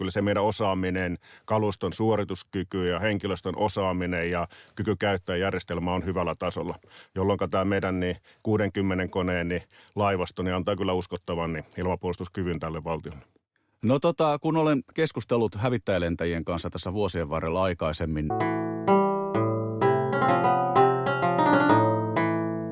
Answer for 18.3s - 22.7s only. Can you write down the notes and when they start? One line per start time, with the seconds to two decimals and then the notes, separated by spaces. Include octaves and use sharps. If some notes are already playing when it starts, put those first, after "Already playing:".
Already playing: A2 F#4
18.40 E3
18.88 G3
19.34 A2
19.81 C3 E4
20.12 C#4
20.21 C4
20.28 F3 C#4
20.44 B3
20.76 C3 C4
21.06 C#4
21.22 F3
21.38 D#4
21.46 D4
21.53 C#4
21.60 D4
21.69 A2 D#4
22.16 E3